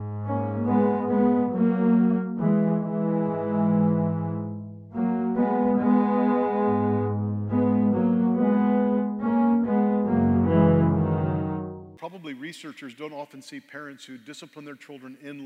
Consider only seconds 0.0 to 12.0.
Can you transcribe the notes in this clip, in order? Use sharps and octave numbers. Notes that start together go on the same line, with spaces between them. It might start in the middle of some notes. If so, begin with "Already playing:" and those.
Already playing: G#2
A#3 C#4
G#3 B3
G#3 B3
F#3 A#3
E3 G#3
E3 G#3
G#2
F#3 A#3
G#3 B3
G#3 B3
G#2
G#3 B3
F#3 A#3
G#3 B3
A#3 C#4
G#3 B3
F#2 C#3 F#3 A#3
E3 G#3
D#3 F#3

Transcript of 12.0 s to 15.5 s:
probably researchers don't often see parents who discipline their children in